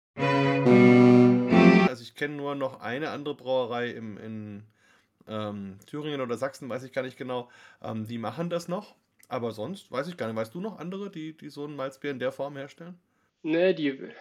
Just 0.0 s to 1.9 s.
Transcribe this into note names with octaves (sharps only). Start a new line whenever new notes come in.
C#3 B4
B2 G3
F2 F#3 A3 G4